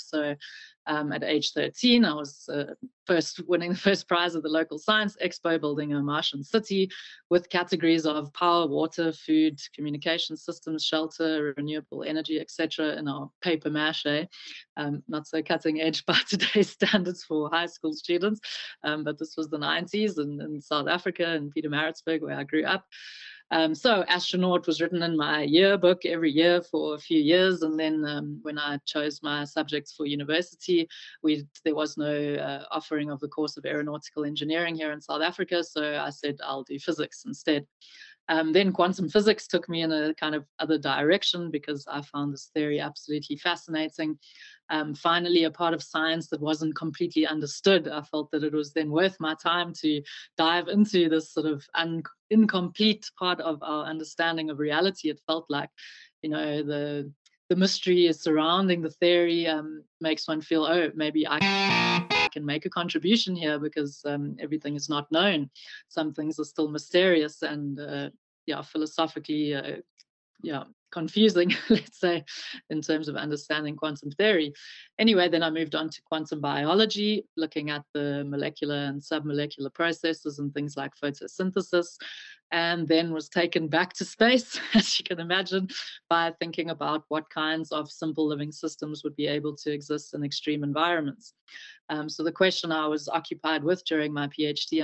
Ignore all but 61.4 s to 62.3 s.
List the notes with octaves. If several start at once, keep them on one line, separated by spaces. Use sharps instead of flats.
G3
F3 A#3
G#4 B4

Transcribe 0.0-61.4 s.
So um, at age 13. I was uh, first winning the first prize at the local science expo, building a Martian city with categories of power, water, food, communication systems, shelter, renewable energy, etc. in our paper mache. Um, not so cutting edge by today's standards for high school students, um, but this was the 90s in, in South Africa in Pietermaritzburg where I grew up. Um, so astronaut was written in my yearbook every year for a few years, and then um, when I chose my subjects for university, we there was no uh, offering of the course of aeronautical engineering here in South Africa, so I said I'll do physics instead. Um, then quantum physics took me in a kind of other direction because I found this theory absolutely fascinating. Um, finally, a part of science that wasn't completely understood. I felt that it was then worth my time to dive into this sort of un- incomplete part of our understanding of reality. It felt like, you know, the the mystery is surrounding the theory um, makes one feel, oh, maybe I